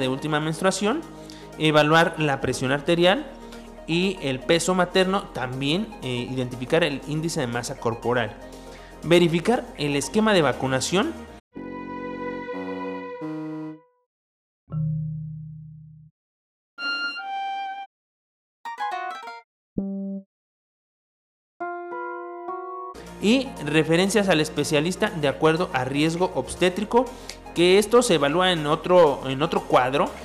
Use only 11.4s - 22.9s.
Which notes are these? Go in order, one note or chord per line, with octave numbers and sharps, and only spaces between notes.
F#1 B4
F#2
D#3
D#2 B2 D#3
F6
G5
A#5 D6
B4 G#5 C6
F4 F#4 D#5 F#5
E5 G5
A#4 F5
G3
F4
B4
F#4